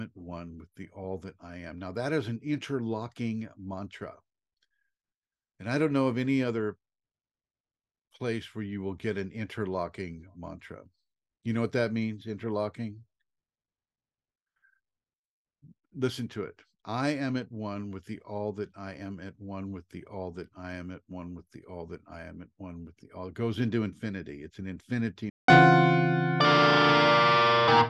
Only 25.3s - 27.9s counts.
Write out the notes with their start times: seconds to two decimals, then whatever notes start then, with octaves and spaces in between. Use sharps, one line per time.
25.48 C#3 E3 C4 F4 F#5
26.41 D3 A#4 D5
27.68 A#2 D#3